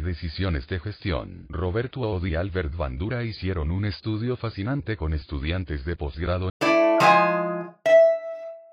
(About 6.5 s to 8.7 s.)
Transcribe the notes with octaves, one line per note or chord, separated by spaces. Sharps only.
A3 E4 D5
F3 G#3 D#5 E5 G#5
E5